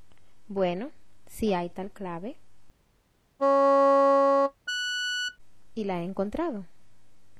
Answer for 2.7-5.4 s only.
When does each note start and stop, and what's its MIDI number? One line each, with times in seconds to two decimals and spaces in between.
3.41 4.46 61
4.68 5.28 90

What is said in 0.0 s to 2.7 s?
Bueno, si hay tal clave